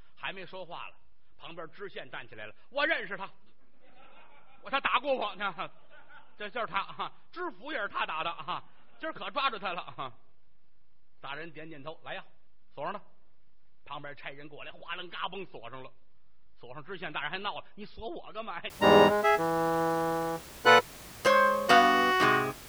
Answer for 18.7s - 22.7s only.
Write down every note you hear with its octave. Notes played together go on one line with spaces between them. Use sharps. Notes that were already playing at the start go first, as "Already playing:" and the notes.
E2 G#2 G3 G#3 A#5
G#3
G#4 E5
E3
A#2 F4 A4 B4 F#5 F#6
G#3 C5 C#5
G2 B3 F#4 F5
G#2 C3 G#3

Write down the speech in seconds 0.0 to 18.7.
还没说话了，旁边知县站起来了。我认识他，我他打过我呢。这就是他啊，知府也是他打的啊！今儿可抓住他了啊。大人点点头，来呀，锁上他。旁边差人过来，哗楞嘎嘣锁上了。锁上知县大人还闹了：“你锁我干嘛呀？